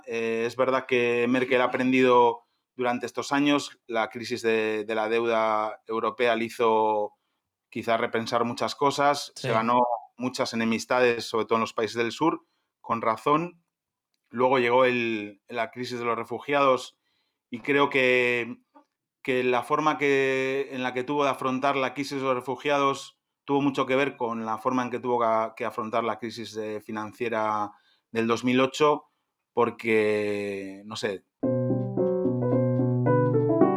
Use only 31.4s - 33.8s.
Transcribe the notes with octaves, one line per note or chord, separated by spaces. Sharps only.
B2 C5
G3
F#3 C5
B2
B4
B2 C5
B2
D3 B4
D3 A4
E4
G3 F#4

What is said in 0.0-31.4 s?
Eh, es verdad que Merkel ha aprendido durante estos años. La crisis de, la deuda europea le hizo quizá repensar muchas cosas. Se ganó muchas enemistades, sobre todo en los países del sur, con razón. Luego llegó la crisis de los refugiados y creo que, que la forma que, en la que tuvo de afrontar la crisis de los refugiados tuvo mucho que ver con la forma en que tuvo que, afrontar la crisis eh, financiera del 2008, porque, no sé,